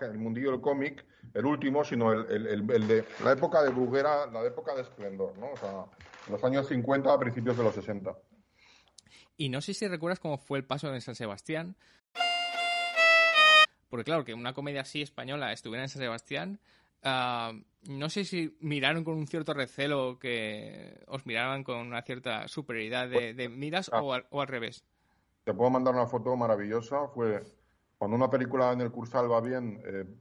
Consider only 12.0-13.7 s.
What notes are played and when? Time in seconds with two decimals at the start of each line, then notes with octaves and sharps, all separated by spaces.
12.17 F5
12.55 F5
12.96 E5
13.35 D#5